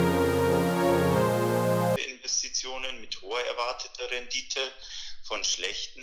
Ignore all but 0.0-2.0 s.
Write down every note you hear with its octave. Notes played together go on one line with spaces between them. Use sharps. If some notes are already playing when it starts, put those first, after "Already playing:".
Already playing: F2 C#3 F3 A#4
C#5
A#2 F3 G#3 C5